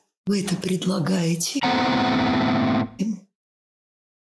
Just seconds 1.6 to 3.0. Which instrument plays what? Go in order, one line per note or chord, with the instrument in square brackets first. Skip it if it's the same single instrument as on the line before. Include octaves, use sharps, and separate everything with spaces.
[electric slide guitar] A2 A3 B3 C4 F#5 A#5